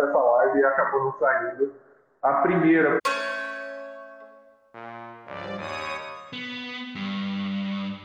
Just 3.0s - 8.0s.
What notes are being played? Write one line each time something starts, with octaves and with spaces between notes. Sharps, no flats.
A3 C#4 C#5
A#2
C#2 G2 F3 D5
D#2 C#5 D#6
B3
G2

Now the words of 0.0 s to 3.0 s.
essa live e acabou não saindo. A primeira,